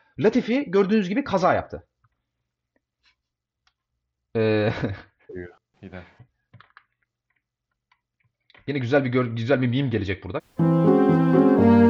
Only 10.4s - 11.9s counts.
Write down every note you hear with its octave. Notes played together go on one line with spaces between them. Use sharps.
E3 C4
G#3 C#4 F#4
E3
G#3 C#4 F#4
G2 A#3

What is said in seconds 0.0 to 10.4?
Latifi gördüğünüz gibi kaza yaptı. Ee, Yine. Güzel bir güzel bir meme gelecek burada.